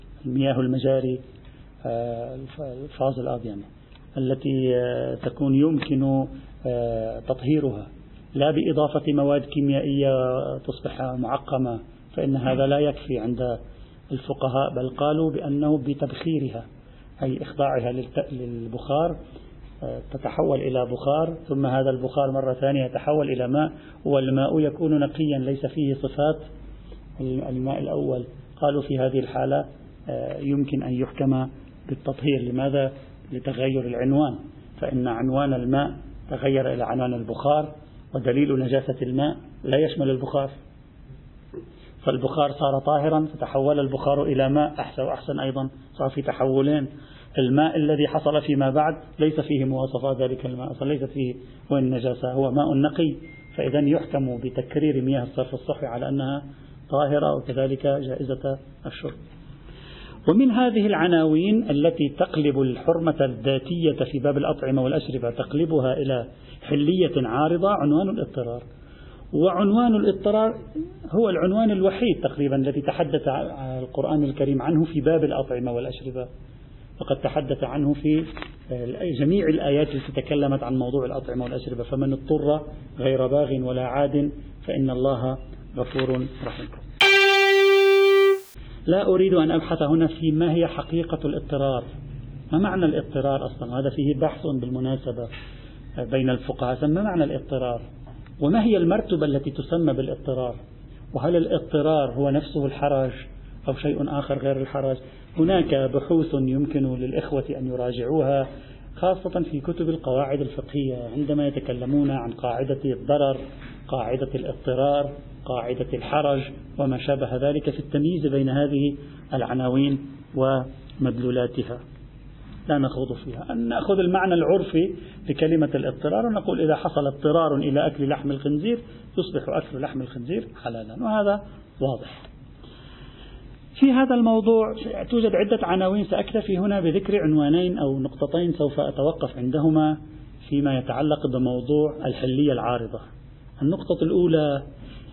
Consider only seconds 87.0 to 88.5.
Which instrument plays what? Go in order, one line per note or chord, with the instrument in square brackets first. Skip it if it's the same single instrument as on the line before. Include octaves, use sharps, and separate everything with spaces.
[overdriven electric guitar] G4 G5